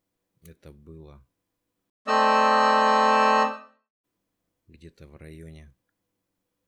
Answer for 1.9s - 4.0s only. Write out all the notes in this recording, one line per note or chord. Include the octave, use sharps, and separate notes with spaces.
A3 C4 D5 D#5 E6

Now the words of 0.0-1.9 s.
Это было